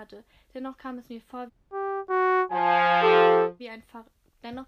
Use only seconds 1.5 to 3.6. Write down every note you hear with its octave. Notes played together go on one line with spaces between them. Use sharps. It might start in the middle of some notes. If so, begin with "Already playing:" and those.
G4
F#4
F3 G#5
G4 A4